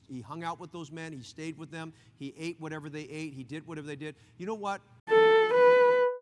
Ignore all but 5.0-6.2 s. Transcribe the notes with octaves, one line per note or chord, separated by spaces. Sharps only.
A4
B4